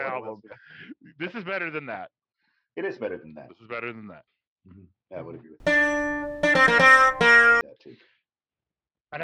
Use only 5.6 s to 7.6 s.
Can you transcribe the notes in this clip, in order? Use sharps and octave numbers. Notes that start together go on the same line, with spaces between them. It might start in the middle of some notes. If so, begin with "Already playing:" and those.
D4
D4
C4
A#3
C4
A#3